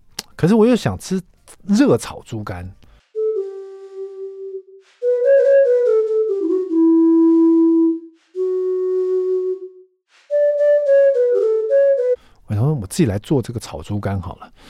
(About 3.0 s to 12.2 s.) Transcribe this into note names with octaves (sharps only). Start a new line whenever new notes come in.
A4
G4
B4
C#5
B4
C#5
B4
A4
A4
G4
E4
F#4
E4
F#4
D5
D5
C#5
B4
G4
A4
C#5
B4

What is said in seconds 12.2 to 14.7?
我想说我自己来做这个炒猪肝好了。